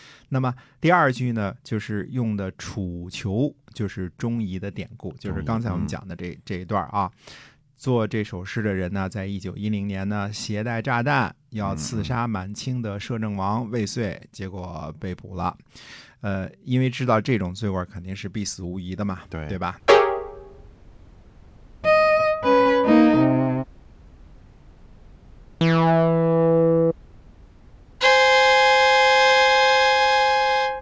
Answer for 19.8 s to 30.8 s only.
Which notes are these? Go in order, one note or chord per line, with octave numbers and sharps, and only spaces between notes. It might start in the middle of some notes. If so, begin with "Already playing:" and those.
G4 G#4 A#4 C#5 E5 G5
D#5
C#4 B4
A#3 D#4
C3
E3
C5 G#5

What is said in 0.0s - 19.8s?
那么第二句呢，就是用的楚囚，就是钟仪的典故，就是刚才我们讲的这这一段啊。做这首诗的人呢，在一九一零年呢，携带炸弹要刺杀满清的摄政王未遂，结果被捕了。呃，因为知道这种罪过肯定是必死无疑的嘛，对对吧？